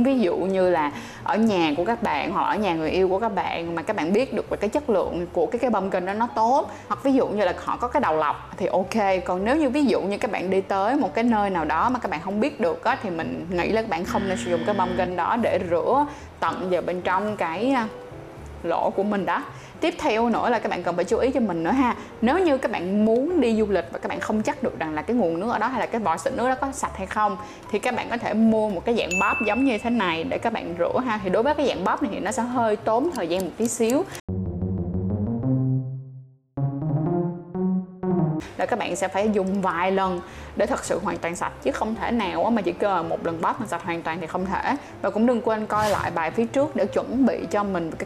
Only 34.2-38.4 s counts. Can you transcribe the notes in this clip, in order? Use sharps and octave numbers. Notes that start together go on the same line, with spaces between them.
F#2
F2
F#2
F2
F#2
G#2
A#2
C3
C#3
D#3
C#3
D#3
F3
F#3
F#3
F3
D#3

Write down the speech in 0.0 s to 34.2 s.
Ví dụ như là ở nhà của các bạn hoặc ở nhà người yêu của các bạn mà các bạn biết được về cái chất lượng của cái cái băm gân đó nó tốt. Hoặc ví dụ như là họ có cái đầu lọc thì ok. Còn nếu như ví dụ như các bạn đi tới một cái nơi nào đó mà các bạn không biết được á, thì mình nghĩ là các bạn không nên sử dụng cái băm gân đó để rửa tận vào bên trong cái à, lỗ của mình đó tiếp theo nữa là các bạn cần phải chú ý cho mình nữa ha. Nếu như các bạn muốn đi du lịch và các bạn không chắc được rằng là cái nguồn nước ở đó hay là cái vòi xịt nước đó có sạch hay không, thì các bạn có thể mua một cái dạng bóp giống như thế này để các bạn rửa ha. Thì đối với cái dạng bóp này thì nó sẽ hơi tốn thời gian một tí xíu